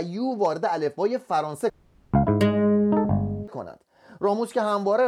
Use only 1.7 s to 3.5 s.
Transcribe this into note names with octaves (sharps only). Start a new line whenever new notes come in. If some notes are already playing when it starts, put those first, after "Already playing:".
C#2 F5
G#2 E4
G#3
D#4 A4
G1